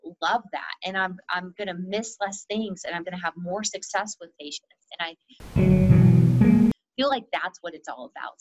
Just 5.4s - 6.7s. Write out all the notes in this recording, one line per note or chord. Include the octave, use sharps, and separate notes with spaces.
G1 C3 F#3
B2 E3 F#3
G#3 A#3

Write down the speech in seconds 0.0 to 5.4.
love that and i'm i'm going to miss less things and i'm going to have more success with patients and i